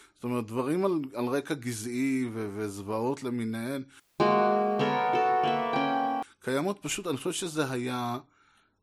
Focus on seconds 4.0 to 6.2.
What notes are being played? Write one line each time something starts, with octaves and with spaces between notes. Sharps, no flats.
G#3 A#3 F#4
B3 A4 A#4 C#5
F#4 A4
A#3 B4 E5
C#4 G5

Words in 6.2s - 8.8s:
קיימות, פשוט, אני חושב שזה היה,